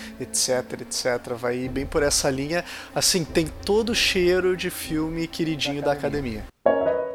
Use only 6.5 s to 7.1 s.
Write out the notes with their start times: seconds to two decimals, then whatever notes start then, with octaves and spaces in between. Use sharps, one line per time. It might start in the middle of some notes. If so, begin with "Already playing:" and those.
6.65 C#4 A#4 C#5
6.81 E5
6.86 B4 D#5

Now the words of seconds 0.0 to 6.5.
etc, etc. Vai ir bem por essa linha. Assim, tem todo o cheiro de filme queridinho da academia.